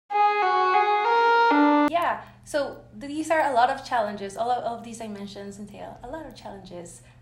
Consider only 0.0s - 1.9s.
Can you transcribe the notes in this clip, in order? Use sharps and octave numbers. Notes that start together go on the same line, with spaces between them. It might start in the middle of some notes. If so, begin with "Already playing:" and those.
G#4
F#4
G#4
A#4
D4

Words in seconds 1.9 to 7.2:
Yeah. So these are a lot of challenges. All of, of these dimensions entail a lot of challenges,